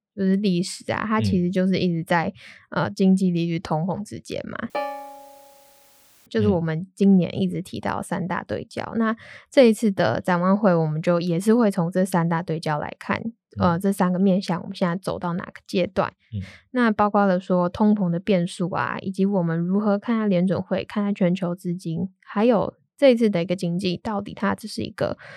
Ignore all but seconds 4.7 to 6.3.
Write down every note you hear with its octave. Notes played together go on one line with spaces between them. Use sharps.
C#4 D5